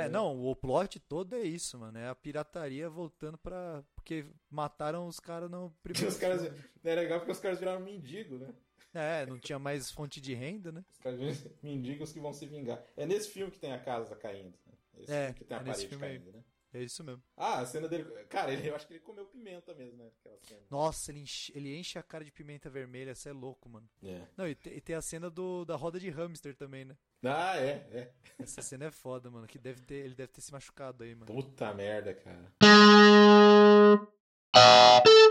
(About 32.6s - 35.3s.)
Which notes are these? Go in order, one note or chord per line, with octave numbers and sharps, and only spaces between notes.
G#3
D#5 F#5
A4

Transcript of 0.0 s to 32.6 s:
É, né? não, o plot todo é isso, mano. É a pirataria voltando pra. Porque mataram os caras no primeiro. os caras... É legal porque os caras viraram mendigo, né? É, não tinha mais fonte de renda, né? Os mendigos que vão se vingar. É nesse filme que tem a casa caindo. Né? Esse É, que tem a é parede filme aí. caindo, né? É isso mesmo. Ah, a cena dele. Cara, ele, eu acho que ele comeu pimenta mesmo, né? Aquela cena. Nossa, ele enche, ele enche a cara de pimenta vermelha, você é louco, mano. É. Não, e, te- e tem a cena do, da roda de hamster também, né? Ah, é, é. Essa cena é foda, mano. Que deve ter, ele deve ter se machucado aí, mano. Puta merda, cara.